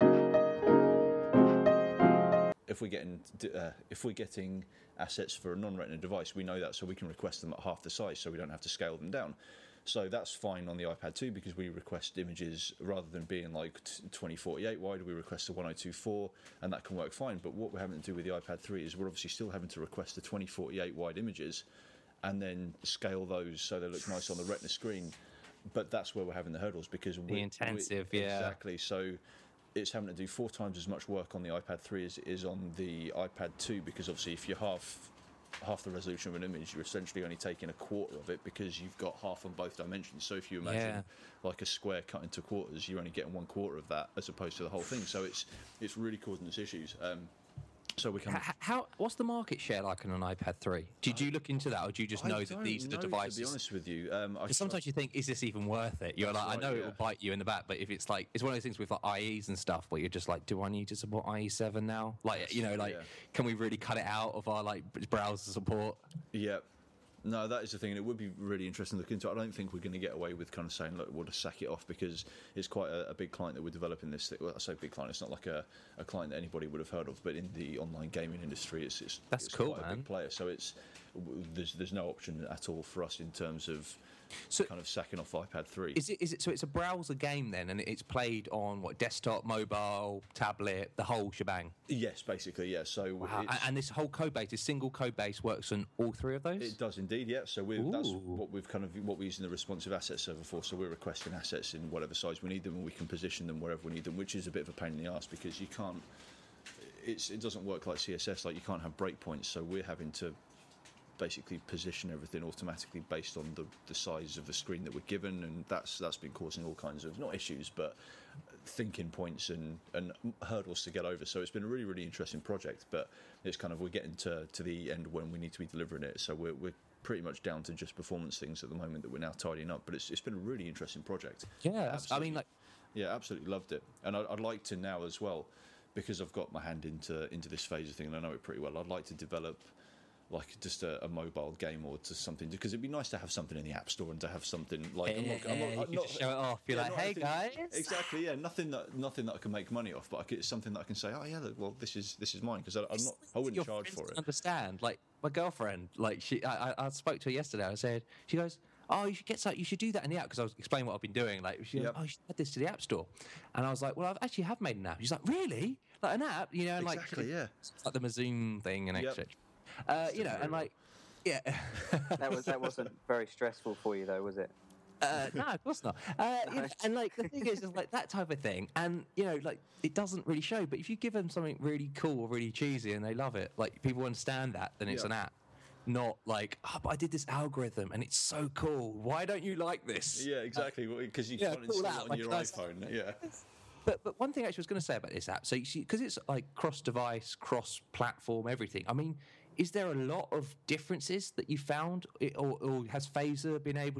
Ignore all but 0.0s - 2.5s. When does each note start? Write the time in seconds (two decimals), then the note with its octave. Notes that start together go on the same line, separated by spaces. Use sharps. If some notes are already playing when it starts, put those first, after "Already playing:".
0.01 C#3 F#3 A#3 D#4 D#5
0.34 D#5
0.62 G#4
0.67 C#3 F#3 A#3 D#4 A#4
1.33 C3 F3 G#3 C4 F#4 C5
1.66 D#5
1.99 C3 F3 G#3 C4 F#4 F5
2.32 D#5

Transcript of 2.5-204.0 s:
if we're getting uh, if we're getting assets for a non-Retina device, we know that, so we can request them at half the size, so we don't have to scale them down. So that's fine on the iPad 2 because we request images rather than being like 2048 wide, we request a 1024 and that can work fine. But what we're having to do with the iPad 3 is we're obviously still having to request the 2048 wide images and then scale those so they look nice on the Retina screen. But that's where we're having the hurdles because we, we- intensive, yeah. exactly. So it's having to do four times as much work on the iPad 3 as it is on the iPad 2 because obviously if you half half the resolution of an image, you're essentially only taking a quarter of it because you've got half on both dimensions. So if you imagine Yeah. like a square cut into quarters, you're only getting one quarter of that as opposed to the whole thing. So it's it's really causing us issues. Um, so we H- how what's the market share like on an iPad 3? Did you look into that, or do you just know that these are the devices? To be honest with you, um, I sometimes you think, is this even worth it? You're like, I right, know it will bite you in the back, but if it's like, it's one of those things with like IEs and stuff where you're just like, do I need to support IE7 now? Like, you know, like, Yeah. can we really cut it out of our like browser support? Yeah. No, that is the thing, and it would be really interesting to look into. I don't think we're going to get away with kind of saying, look, we'll just sack it off because it's quite a, a big client that we're developing this. Well, I say big client, it's not like a, a client that anybody would have heard of, but in the online gaming industry, it's, it's, That's it's cool, quite a man. big player. So it's there's there's no option at all for us in terms of So- kind of second off iPad 3. Is it, is it, so it's a browser game then, and it's played on what, desktop, mobile, tablet, the whole shebang? yes, basically, yeah. So Wow. And, and this whole code base, this single code base works on all three of those? It does indeed, yeah. So we that's what we've kind of what we're using the responsive asset server for. So we're requesting assets in whatever size we need them, and we can position them wherever we need them, which is a bit of a pain in the ass because you can't. It's it doesn't work like CSS. Like you can't have breakpoints. So we're having to basically position everything automatically based on the, the size of the screen that we're given, and that's that's been causing all kinds of not issues, but thinking points and, and hurdles to get over. So it's been a really really interesting project, but it's kind of we're getting to, to the end when we need to be delivering it. So we're, we're pretty much down to just performance things at the moment that we're now tidying up. But it's it's been a really interesting project. yeah, that's- I mean, like, Yeah, absolutely loved it, and I, I'd like to now as well, because I've got my hand into into this phase of thing and I know it pretty well. I'd like to develop like just a, a mobile game or to something because it'd be nice to have something in the app store and to have something like I'm not, I'm not, I'm not- show it off. You're like, "Hey, anything- guys." exactly, yeah, nothing that nothing that I can make money off, but I could, it's something that I can say, oh yeah, well this is this is mine because I'm not, I wouldn't your charge for it. Understand? Like my girlfriend, like she, I, I- I spoke to her yesterday. I said, she goes, "Oh, you should get some, you should do that in the app." Because I was explaining what I've been doing. Like, she goes, "Oh, you should add this to the app store," and I was like, "Well, I've actually have made an app." She's like, "Really? Like an app? You know, and like Exactly, yeah. like the Mazoom thing and Yep. etc." Uh, you know, and like, yeah. That was that wasn't very stressful for you though, was it? Uh, no, of course not. Uh, you know, and like the thing is, is like that type of thing, and you know, like it doesn't really show. But if you give them something really cool or really cheesy and they love it, like people understand that, then it's Yeah. an app. Not like, oh, but I did this algorithm and it's so cool. Why don't you like this? Yeah, exactly, because you yeah, can't install that, it on like, your nice- iPhone. Yeah, But but one thing I was going to say about this app, so you see, because it's like cross-device, cross-platform, everything. I mean, is there a lot of differences that you found, or, or has Phaser been able